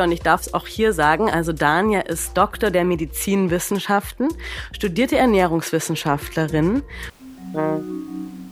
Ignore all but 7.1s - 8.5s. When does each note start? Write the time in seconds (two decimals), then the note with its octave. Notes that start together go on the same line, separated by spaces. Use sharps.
7.19 C4
7.38 F#3
7.55 D#3 F#4
7.72 D#4
7.90 C#4
8.08 F#3
8.26 C4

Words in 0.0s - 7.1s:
und ich darf es auch hier sagen. Also Dania ist Doktor der Medizinwissenschaften, studierte Ernährungswissenschaftlerin,